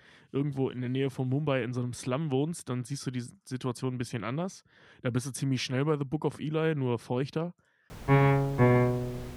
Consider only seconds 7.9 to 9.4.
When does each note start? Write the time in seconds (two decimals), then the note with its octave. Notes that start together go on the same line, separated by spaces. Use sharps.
8.08 C#3
8.59 B2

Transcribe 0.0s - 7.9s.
irgendwo in der Nähe von Mumbai in so einem Slum wohnst, dann siehst du die Situation ein bisschen anders. Da bist du ziemlich schnell bei The Book of Eli, nur feuchter.